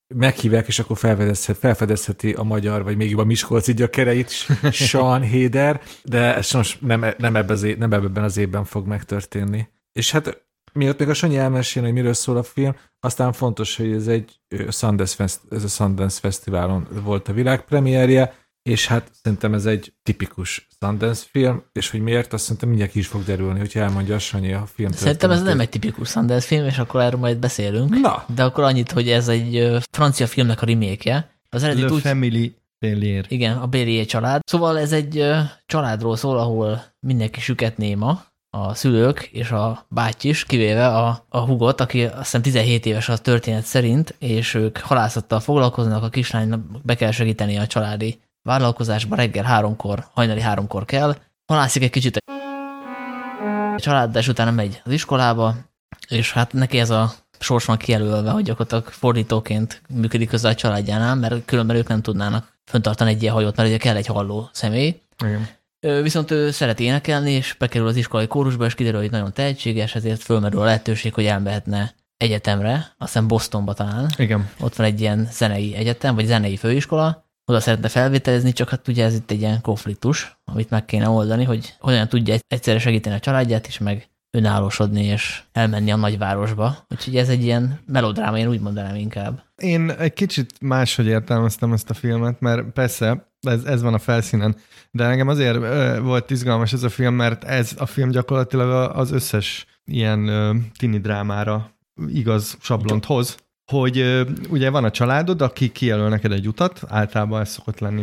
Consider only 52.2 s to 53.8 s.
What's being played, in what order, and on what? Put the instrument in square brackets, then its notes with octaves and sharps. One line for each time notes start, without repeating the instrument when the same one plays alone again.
[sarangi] C#4
[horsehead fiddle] B3 [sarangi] C4
[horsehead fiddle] G#3